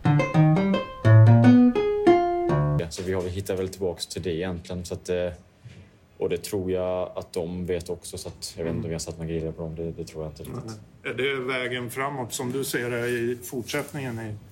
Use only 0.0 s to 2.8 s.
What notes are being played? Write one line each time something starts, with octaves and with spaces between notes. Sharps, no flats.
D3
C5
D#3
G3
C5
A2
A#2
B3
G#4
F4
D2